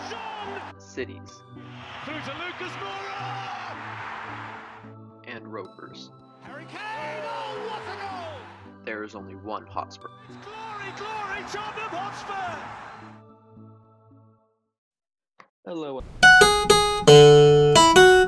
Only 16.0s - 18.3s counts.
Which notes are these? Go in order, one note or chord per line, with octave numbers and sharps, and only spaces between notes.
F#5
G#4
G#4
D3
E4
F#4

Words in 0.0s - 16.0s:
Son! Cities. Through to Lucas Moura! And Rovers. Harry Kane! Oh, what a goal! There is only one Hotspur. It's Glory, glory, Tottenham Hotspur! Hello